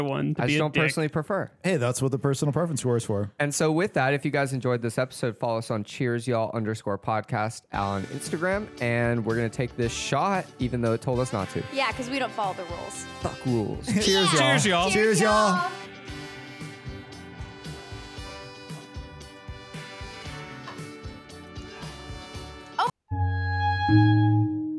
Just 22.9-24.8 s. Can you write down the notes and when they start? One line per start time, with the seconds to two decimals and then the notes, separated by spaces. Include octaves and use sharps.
23.11 F#2 G#5
23.89 A2 D#4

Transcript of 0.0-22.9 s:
it one. I just don't dick. personally prefer. Hey, that's what the personal preference score is for. And so with that, if you guys enjoyed this episode, follow us on Cheers Y'all underscore podcast on Instagram, and we're gonna take this shot, even though it told us not to. Yeah, because we don't follow the rules. Fuck rules. Cheers, yeah. y'all. Cheers, y'all. Cheers, y'all. Oh